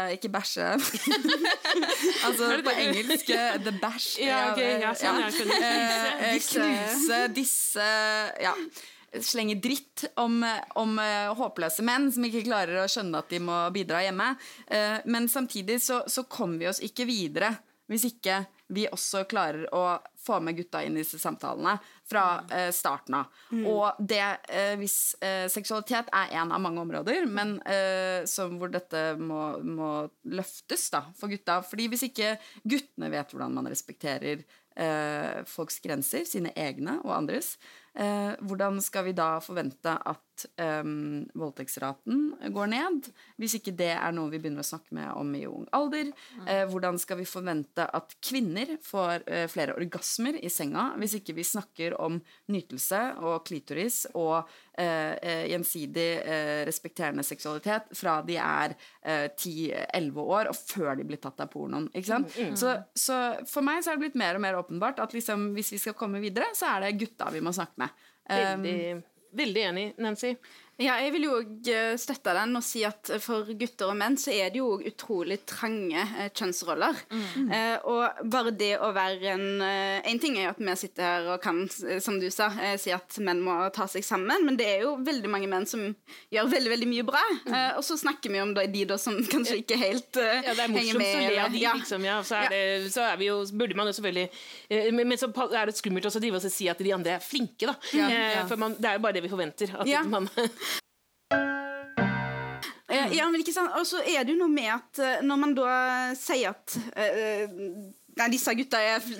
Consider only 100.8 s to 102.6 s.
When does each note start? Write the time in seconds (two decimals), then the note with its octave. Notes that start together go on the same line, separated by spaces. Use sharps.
101.31 C#4 E5 G6
101.97 C2 G3 A#3 G6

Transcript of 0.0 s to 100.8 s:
Ikke bæsje Altså på engelsk the bæsj. Ja, okay, ja, sånn, ja. Eh, knuse disse Ja slenge dritt om, om uh, håpløse menn som ikke klarer å skjønne at de må bidra hjemme. Uh, men samtidig så, så kommer vi oss ikke videre hvis ikke vi også klarer å få med gutta inn i disse samtalene fra eh, starten av. Mm. Og det, eh, hvis eh, seksualitet er en av mange områder, men eh, hvor dette må, må, løftes da, for gutta. fordi hvis ikke guttene vet hvordan man respekterer eh, folks grenser, sine egne og andres, Eh, hvordan skal vi da forvente at eh, voldtektsraten går ned, hvis ikke det er noe vi begynner å snakke med om i ung alder? Uh, hvordan skal vi forvente at kvinner får uh, flere orgasmer i senga, hvis ikke vi snakker om nytelse og klitoris og eh, gjensidig respekterende seksualitet fra de er 10-11 år og før de blir tatt av pornoen? Ikke sant? Mm, mm. Så, så, for meg så er det blitt mer og mer åpenbart at liksom, hvis vi skal komme videre, så er det gutta vi må snakke med. Um, veldig enig, Nancy. Ja, jeg vil jo eh, støtte den og si at for gutter og menn så er det jo utrolig trange eh, kjønnsroller. Mm. Eh, og bare det å være en eh, En ting er jo at vi sitter her og kan, eh, som du sa, eh, si at menn må ta seg sammen, men det er jo veldig mange menn som gjør veldig veldig mye bra. Mm. og så snakker vi om de da som kanskje ikke helt ja, det er morsomt å le av de, ja. liksom. Ja, så, er det, så er vi jo, burde man jo selvfølgelig men, men, så er det skummelt også å drive og si at de andre er flinke, da. Ja, for man, det er jo bare det vi forventer. At man